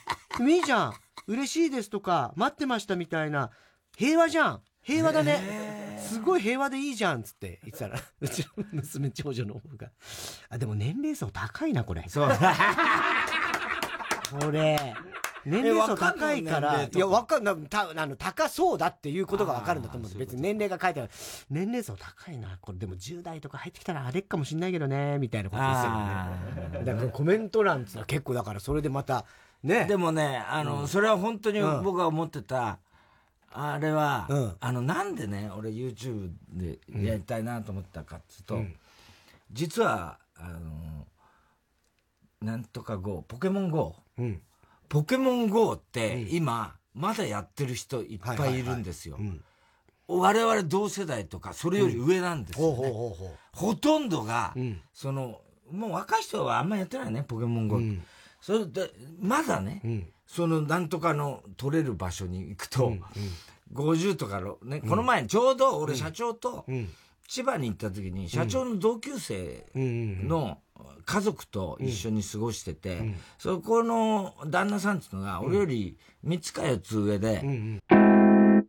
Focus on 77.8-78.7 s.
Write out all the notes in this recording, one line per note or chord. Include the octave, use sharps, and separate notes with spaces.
G#3 A3 C4 E4 F#4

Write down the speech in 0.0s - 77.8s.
いいじゃん。嬉しいですとか、待ってましたみたいな、平和じゃん。平和だね。すごい平和でいいじゃん、つって言ってたら、 うちの娘長女の方が、あ、でも年齢層高いな、これ。そう。これ、年齢層高いから、いや、わかんない、た、あの、高そうだっていうことがわかるんだと思うんです別に年齢が書いてある。年齢層高いな。これでも10代とか入ってきたらあれかもしんないけどね、みたいなことですよね。だからコメント欄ってのは結構だからそれでまた、ね。でもね、あの、うんそれは本当にうん僕が思ってた、あれは、あの、なんでね、俺 YouTube でやりたいなと思ったかっつうと、うん。実は、あの、なんとか GO、ポケモン GO。うん。ポケモン GO って今、まだやってる人いっぱいいるんですよ。我々同世代とか、それより上なんですよ、ね。ほとんどが、その、もう若い人はあんまやってないね、ポケモン GO って。それで、まだね、そのなんとかの取れる場所に行くと、50とかの、ね、この前ちょうど俺社長と、千葉に行った時に、社長の同級生の 家族と一緒に過ごしてて、そこの旦那さんっていうのが、俺より3つか4つ上で、